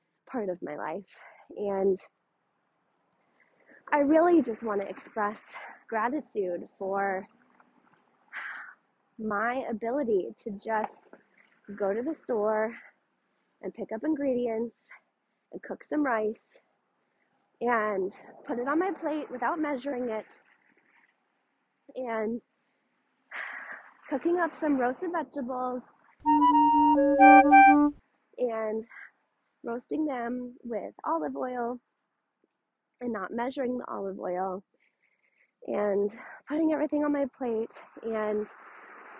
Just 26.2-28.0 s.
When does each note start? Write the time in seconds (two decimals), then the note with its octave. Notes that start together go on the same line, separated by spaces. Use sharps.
26.26 D4 A#5
26.40 B5
26.48 D4 A#5
26.72 D4
26.96 C#5
27.18 D4 G5
27.42 D4
27.49 G5
27.65 D4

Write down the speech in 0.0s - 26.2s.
part of my life. And I really just want to express gratitude for my ability to just go to the store and pick up ingredients and cook some rice and put it on my plate without measuring it and cooking up some roasted vegetables